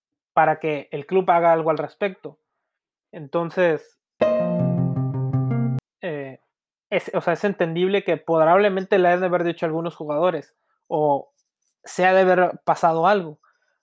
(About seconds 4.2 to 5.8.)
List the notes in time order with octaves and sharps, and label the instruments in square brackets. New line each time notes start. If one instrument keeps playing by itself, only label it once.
[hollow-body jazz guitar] A#3 C5 D#5
F3
C3
C3
C3
C3
C3
A#3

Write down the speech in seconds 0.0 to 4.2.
para que el club haga algo al respecto. Entonces,